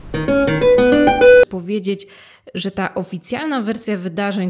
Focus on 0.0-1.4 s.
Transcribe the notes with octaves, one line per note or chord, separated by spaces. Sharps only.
D#3
C#4
D#3
B4
B3
D4
G5
B4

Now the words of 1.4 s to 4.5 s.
powiedzieć, że ta oficjalna wersja wydarzeń,